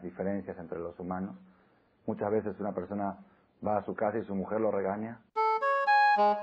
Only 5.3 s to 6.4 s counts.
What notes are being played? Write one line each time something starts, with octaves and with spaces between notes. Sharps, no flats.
A4
C#5
G#5
G#3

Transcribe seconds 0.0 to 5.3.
diferencias entre los humanos. Muchas veces una persona va a su casa y su mujer lo regaña.